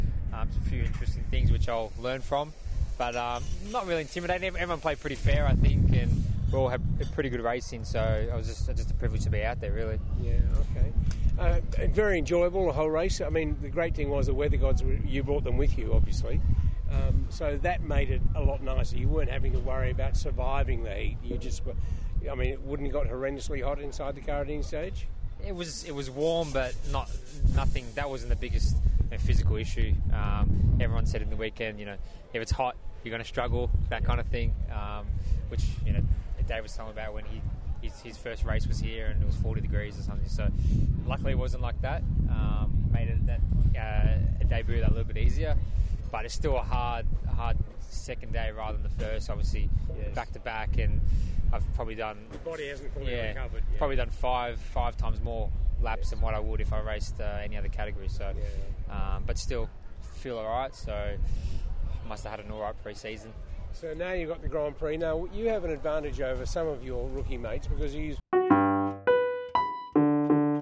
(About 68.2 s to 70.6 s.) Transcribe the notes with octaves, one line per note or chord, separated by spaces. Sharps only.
F#4
G2
B4
B5
D3
D3